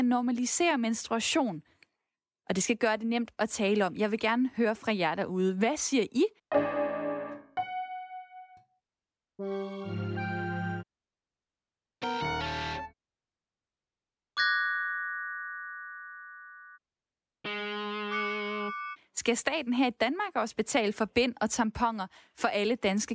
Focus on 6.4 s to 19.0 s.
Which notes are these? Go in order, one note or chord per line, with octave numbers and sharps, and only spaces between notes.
A1 D4 G#4 D#5
F#5
G3 G4 C#6
G#2 F3 F6
G5
D2 B3 A#4 G5
D#1 F#5 C#7
C#4 G4 A5
D6 F#6 G#6 A#6
G#3
D6 F#6 C#7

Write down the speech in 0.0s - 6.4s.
normalisere menstruation– og det skal gøre det nemt at tale om. Jeg vil gerne høre fra jer derude. Hvad siger I?